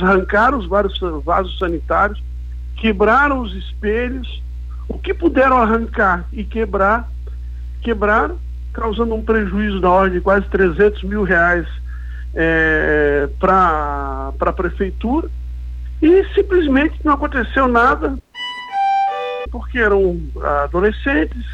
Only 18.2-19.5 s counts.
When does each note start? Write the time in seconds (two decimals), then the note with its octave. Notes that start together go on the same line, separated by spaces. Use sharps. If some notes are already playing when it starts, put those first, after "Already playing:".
18.35 B5
18.70 G5
19.09 B4 D5